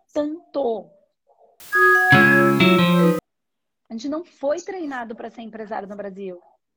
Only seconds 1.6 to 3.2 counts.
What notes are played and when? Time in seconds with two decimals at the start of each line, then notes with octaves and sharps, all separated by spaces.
1.73 F#4 D#6 G#6
1.95 F#5
2.12 C#3 G#3 F4 C#5 E6
2.60 F#3 E4
2.79 F3 C5
2.99 D#4 B4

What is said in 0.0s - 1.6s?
tanto.